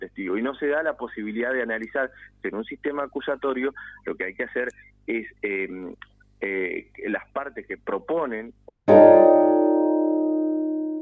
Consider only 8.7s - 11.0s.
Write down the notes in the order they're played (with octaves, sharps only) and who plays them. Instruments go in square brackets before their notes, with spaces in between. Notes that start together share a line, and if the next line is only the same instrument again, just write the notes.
[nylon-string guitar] D#4 F4 G4 A4 C#5 D5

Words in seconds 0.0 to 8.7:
testigo, y no se da la posibilidad de analizar en un sistema acusatorio, lo que hay que hacer es em, eh, las partes que proponen,